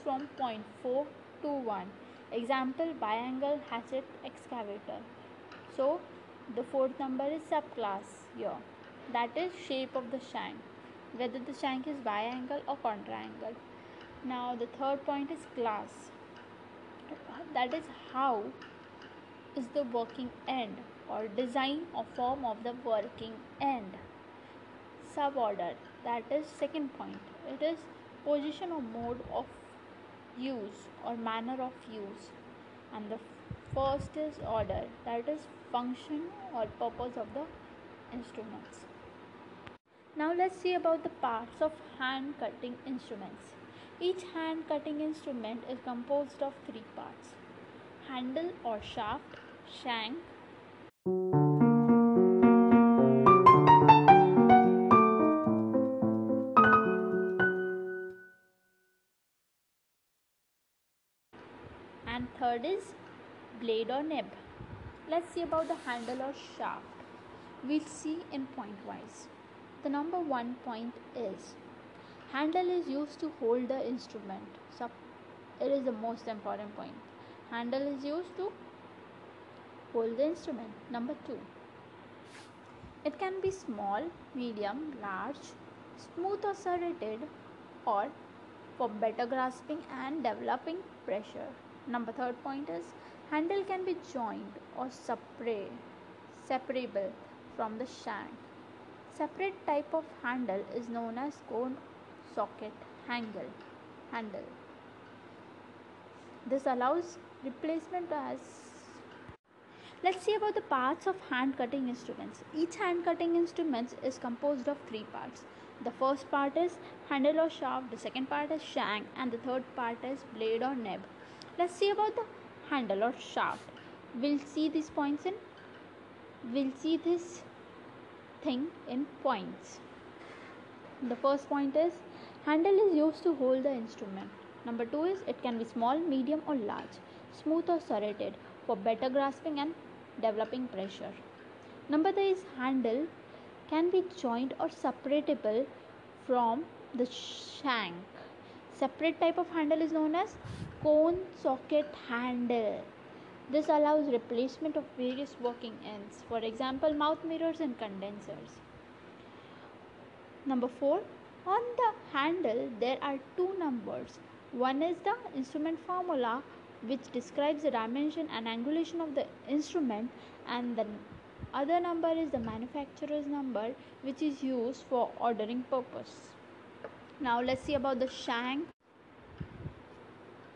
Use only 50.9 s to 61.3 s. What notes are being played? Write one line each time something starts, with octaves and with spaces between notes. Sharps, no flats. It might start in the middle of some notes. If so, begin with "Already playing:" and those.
F#3
D3
A#3
A#3
F#3
A#3
A#3
C3
F#3 D6
C6
D3
A#5
D3
A5
F#3 G5
A#3
F#5
F#3
A3 D6
D#4
A2
C4
A2
C4
A3 D#6
F#6
D#6
F#3
F#3
F#3 F#6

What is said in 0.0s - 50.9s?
from point 4 to 1. Example biangle hatchet excavator. So the fourth number is subclass here that is shape of the shank whether the shank is biangle or quadrangle. Now the third point is class that is how is the working end or design or form of the working end. Suborder that is second point. It is position or mode of use or manner of use. And the first is order that is function or purpose of the instruments. Now let's see about the parts of hand cutting instruments. Each hand cutting instrument is composed of three parts handle or shaft shank